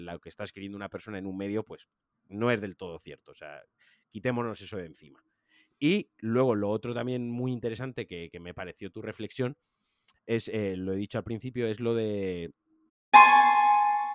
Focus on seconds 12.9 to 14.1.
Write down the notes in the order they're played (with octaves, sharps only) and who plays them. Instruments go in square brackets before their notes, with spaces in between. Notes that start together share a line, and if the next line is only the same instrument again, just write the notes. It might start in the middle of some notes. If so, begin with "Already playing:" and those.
[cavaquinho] G#5 A5 C6 C#6